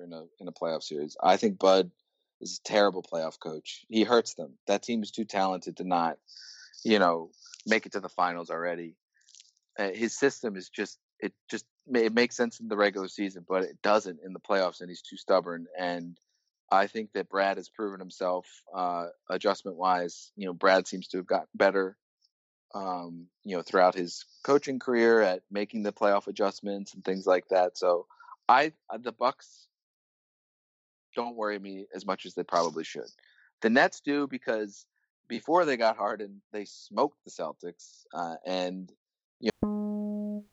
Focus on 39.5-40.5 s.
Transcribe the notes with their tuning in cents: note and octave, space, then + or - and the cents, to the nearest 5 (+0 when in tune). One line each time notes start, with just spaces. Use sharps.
G#3 +5